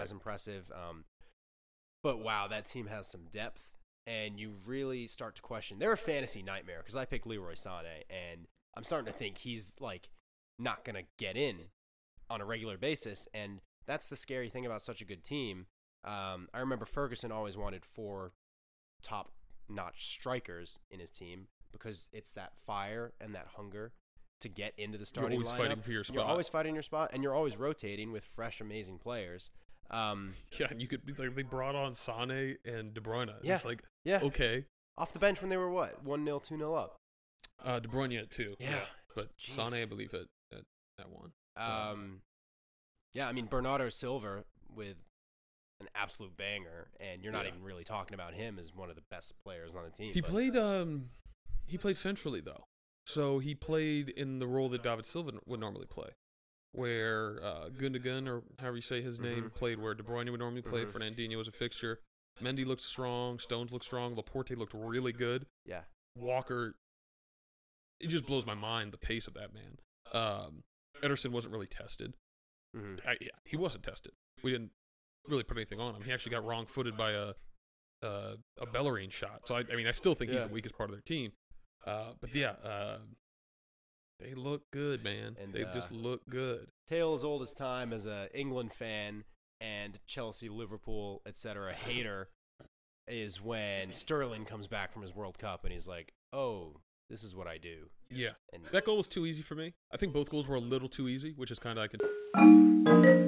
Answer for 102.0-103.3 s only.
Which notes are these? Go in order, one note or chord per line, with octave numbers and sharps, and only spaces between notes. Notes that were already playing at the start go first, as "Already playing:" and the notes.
Already playing: G#4
G3 A#3 D#4
F3 A#3 D4 A#4
C5